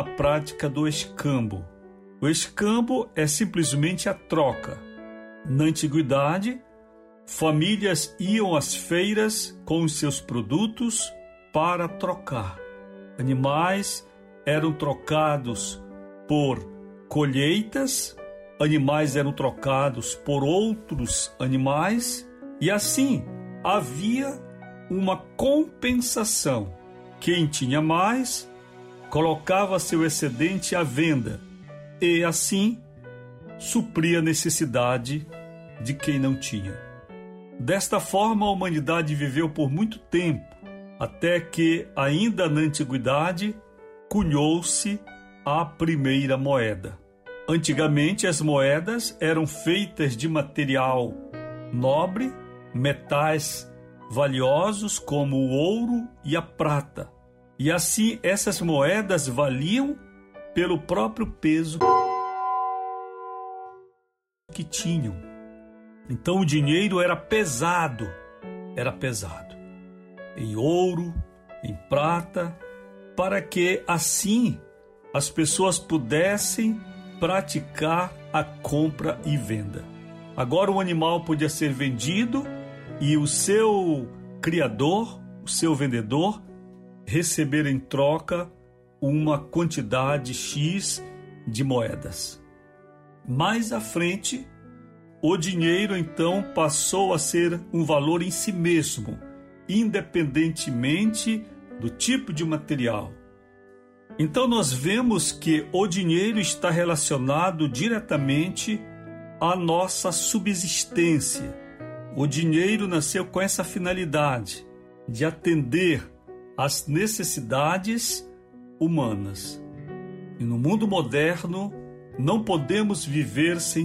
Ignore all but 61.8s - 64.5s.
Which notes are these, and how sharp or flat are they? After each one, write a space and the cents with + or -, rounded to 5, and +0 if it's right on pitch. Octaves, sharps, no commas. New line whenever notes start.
F#4 +40 A#4 +0 B5 +40